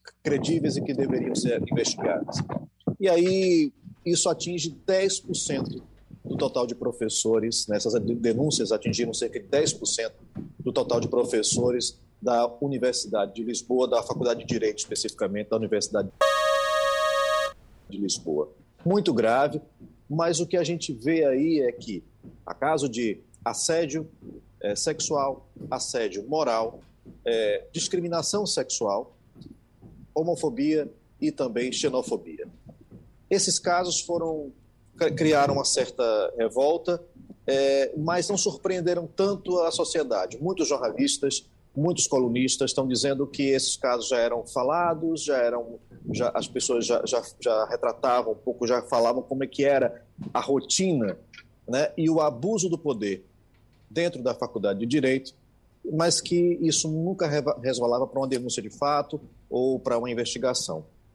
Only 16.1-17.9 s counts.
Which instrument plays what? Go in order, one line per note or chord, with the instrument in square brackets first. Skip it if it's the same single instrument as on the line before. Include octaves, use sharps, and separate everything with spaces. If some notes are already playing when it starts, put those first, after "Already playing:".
[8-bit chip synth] C#5 D#5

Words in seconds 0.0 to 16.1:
credíveis e que deveriam ser investigadas. E aí isso atinge 10% do total de professores, né? denúncias atingiram cerca de 10% do total de professores da Universidade de Lisboa, da Faculdade de Direito especificamente da Universidade